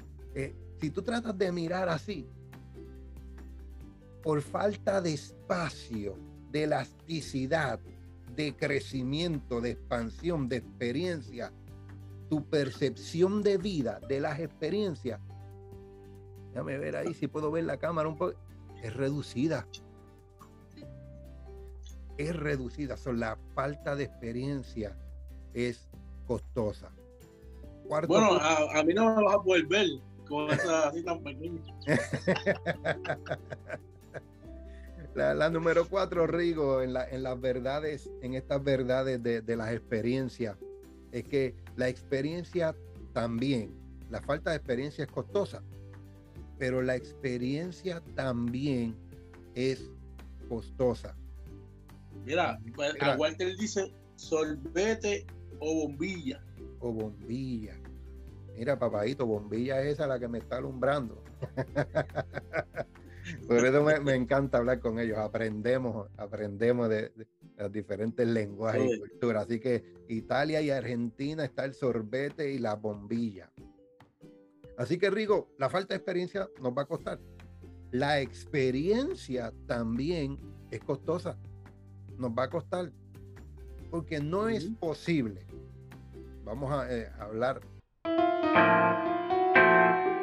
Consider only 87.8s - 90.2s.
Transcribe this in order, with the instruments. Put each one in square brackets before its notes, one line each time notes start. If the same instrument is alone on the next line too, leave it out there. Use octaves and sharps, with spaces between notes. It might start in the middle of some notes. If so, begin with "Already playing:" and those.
[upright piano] E4
F4
D#4
[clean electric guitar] A2 F3 A#3 C#4 [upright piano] E4
[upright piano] F4
F#4
[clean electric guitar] A#2 F3 A3 C4 E4 [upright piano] F#4
[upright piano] G4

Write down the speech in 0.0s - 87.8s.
Eh, si tú tratas de mirar así, por falta de espacio, de elasticidad, de crecimiento, de expansión, de experiencia, tu percepción de vida, de las experiencias, déjame ver ahí si puedo ver la cámara un poco, es reducida. Es reducida, son la falta de experiencia es costosa. bueno, a, mí no me vas a poder ver con esa así tan pequeña. La, número cuatro, Rigo, en, en las verdades, en estas verdades de, las experiencias, es que la experiencia también, la falta de experiencia es costosa, pero la experiencia también es costosa. Mira, pues, Mira, Walter dice sorbete o bombilla. O bombilla. Mira, papadito, bombilla es esa la que me está alumbrando. Por eso me, encanta hablar con ellos. Aprendemos, aprendemos de, los diferentes lenguajes y culturas. Así que Italia y Argentina está el sorbete y la bombilla. Así que Rigo, la falta de experiencia nos va a costar. La experiencia también es costosa. Nos va a costar. Porque no es posible. Vamos a eh, hablar